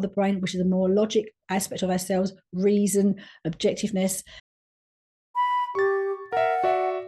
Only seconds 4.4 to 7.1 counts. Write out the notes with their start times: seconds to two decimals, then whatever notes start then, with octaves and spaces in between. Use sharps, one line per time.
5.35 B5
5.75 G4 C#6 A6
6.32 A#4 E5 F#5
6.64 F#4 D5 E5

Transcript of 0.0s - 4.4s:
the brain, which is a more logic aspect of ourselves, reason, objectiveness,